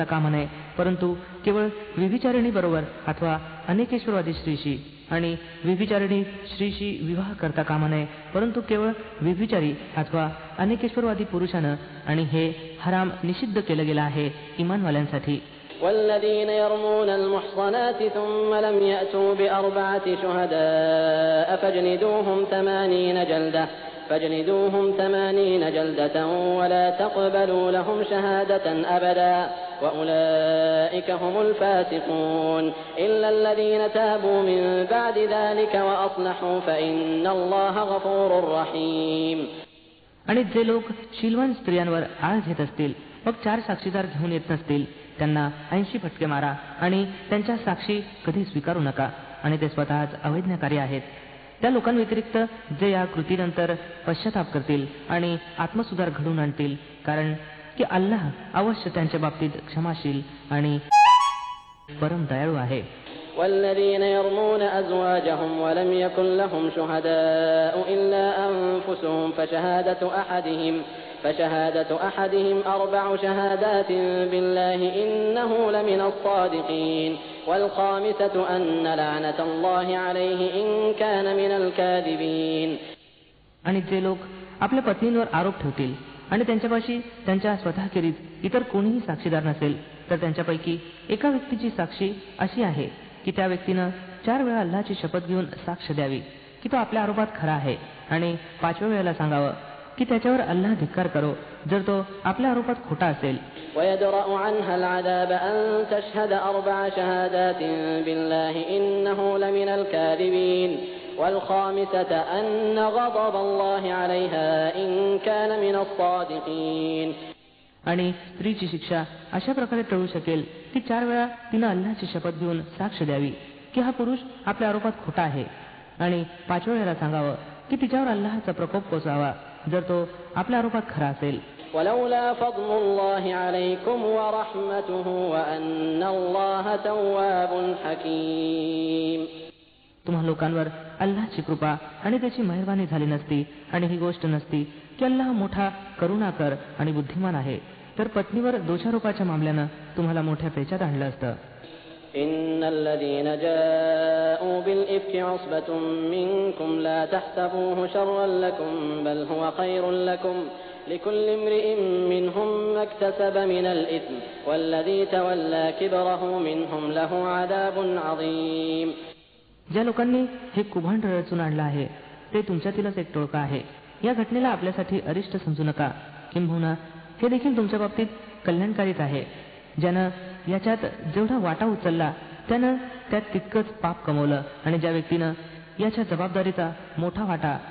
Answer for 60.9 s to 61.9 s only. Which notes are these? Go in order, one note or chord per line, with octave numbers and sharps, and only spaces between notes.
G#5
B5
C#6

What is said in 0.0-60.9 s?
कामा नये परंतु केवळ व्यभिचारिणी बरोबर अथवा अनेकेश्वरवादी स्त्रीशी आणि व्यभिचारिणी स्त्रीशी विवाह करता कामा नये परंतु केवळ व्यभिचारी अथवा अनेकेश्वरवादी पुरुषानं आणि हे हराम निषिद्ध केलं गेलं आहे इमानवाल्यांसाठी والذين يرمون المحصنات ثم لم يأتوا بأربعة شهداء فاجلدوهم ثمانين جلدة فاجلدوهم ثمانين جلدة ولا تقبلوا لهم شهادة أبدا وأولئك هم الفاسقون إلا الذين تابوا من بعد ذلك وأصلحوا فإن الله غفور رحيم आणि जे लोक शिलवान स्त्रियांवर आळ घेत असतील मग चार साक्षीदार घेऊन येत नसतील त्यांना ऐंशी फटके मारा आणि त्यांच्या साक्षी कधी स्वीकारू नका आणि ते स्वतःच अवैज्ञाकारी आहेत त्या लोकांव्यतिरिक्त जे या कृतीनंतर पश्चाताप करतील आणि आत्मसुधार घडून आणतील कारण की अल्लाह अवश्य त्यांच्या बाबतीत क्षमाशील आणि